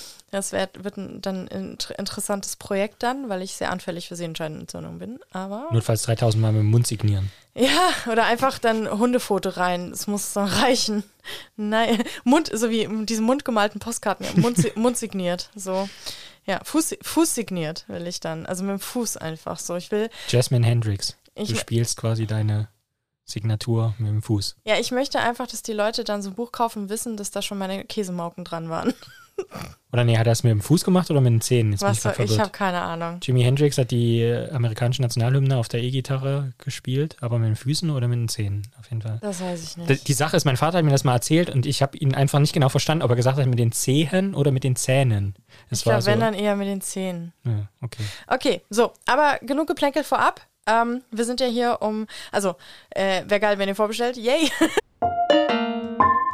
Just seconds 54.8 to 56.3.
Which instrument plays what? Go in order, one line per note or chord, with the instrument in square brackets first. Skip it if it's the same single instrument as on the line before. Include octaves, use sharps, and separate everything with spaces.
[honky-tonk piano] F5
[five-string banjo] D#4 D5
A3 A#3
[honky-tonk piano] C6 A6